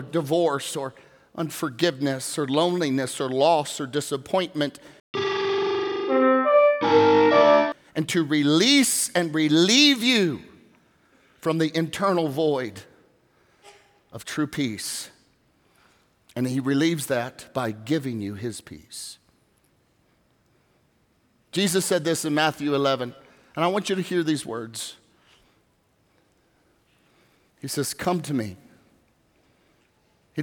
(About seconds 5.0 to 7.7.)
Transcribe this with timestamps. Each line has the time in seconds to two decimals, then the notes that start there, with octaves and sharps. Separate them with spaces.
5.15 G4 G#4
6.09 C4
6.45 D5
6.83 D#4 A#4 G#5 A5
7.31 D4 D5 E5